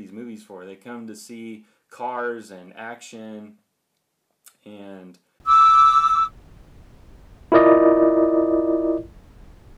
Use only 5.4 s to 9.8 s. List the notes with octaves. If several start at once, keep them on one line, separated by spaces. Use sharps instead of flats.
D6 E6
E4 F4 A#4 D5 D#5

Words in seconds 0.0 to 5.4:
these movies for. They come to see cars and action and